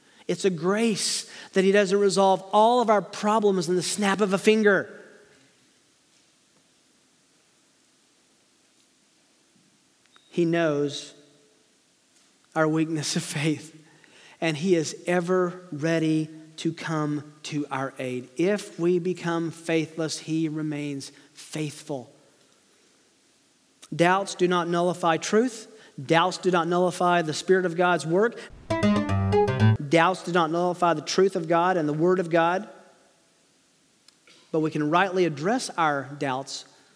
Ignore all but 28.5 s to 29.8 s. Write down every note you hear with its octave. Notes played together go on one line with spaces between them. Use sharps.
E4
G#3
D4
G2
G#4
C3
A2